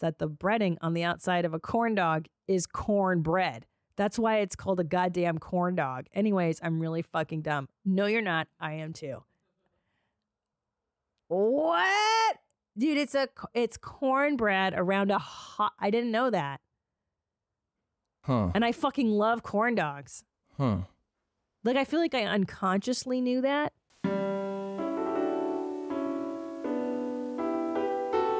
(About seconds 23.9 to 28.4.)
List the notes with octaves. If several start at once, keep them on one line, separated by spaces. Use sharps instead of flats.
G3
C#4 E4
F#4 A4
E4 G4
D4 F#4
C#4 E4
B3 D4
E4 G4
G4 B4
F#4 A4